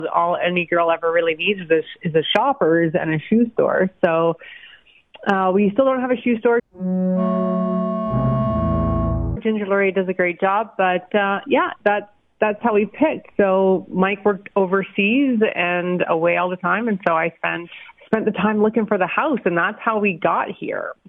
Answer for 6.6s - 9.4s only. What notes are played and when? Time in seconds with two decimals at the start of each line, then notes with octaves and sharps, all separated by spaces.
6.75 F#3
7.15 A3
8.06 B1 C3 G#3
8.43 A#1 E2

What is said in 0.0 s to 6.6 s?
all any girl ever really needs is a, is a shoppers and a shoe store. So uh, we still don't have a shoe store.